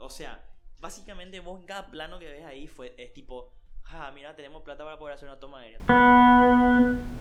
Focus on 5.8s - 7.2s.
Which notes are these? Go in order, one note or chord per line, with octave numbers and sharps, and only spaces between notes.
B3